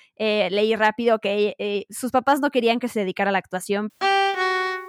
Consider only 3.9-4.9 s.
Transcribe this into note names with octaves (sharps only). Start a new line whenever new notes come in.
G4
F#4